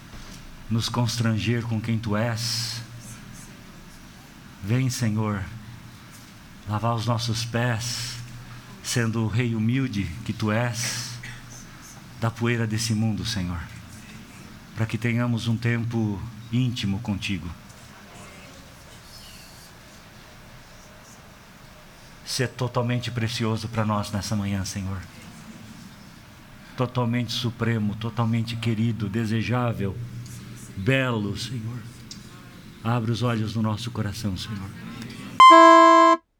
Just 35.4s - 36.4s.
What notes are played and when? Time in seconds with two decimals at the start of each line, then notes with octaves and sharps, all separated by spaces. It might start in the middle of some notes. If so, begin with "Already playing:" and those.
Already playing: C6
35.51 E4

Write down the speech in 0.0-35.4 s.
nos constranger com quem tu és. Vem, Senhor, lavar os nossos pés, sendo o rei humilde que tu és, da poeira desse mundo, Senhor, para que tenhamos um tempo íntimo contigo. Ser totalmente precioso para nós nessa manhã, Senhor. Totalmente supremo, totalmente querido, desejável, belo, Senhor. Abre os olhos do nosso coração, Senhor.